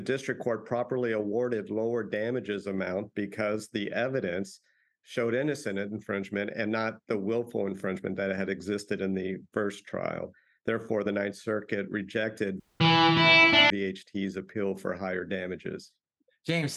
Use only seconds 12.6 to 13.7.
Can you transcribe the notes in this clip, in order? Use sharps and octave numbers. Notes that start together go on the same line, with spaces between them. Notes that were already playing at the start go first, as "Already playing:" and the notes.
E3
E4
D4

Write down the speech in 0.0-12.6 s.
district court properly awarded lower damages amount because the evidence showed innocent infringement and not the willful infringement that had existed in the first trial. Therefore, the Ninth Circuit rejected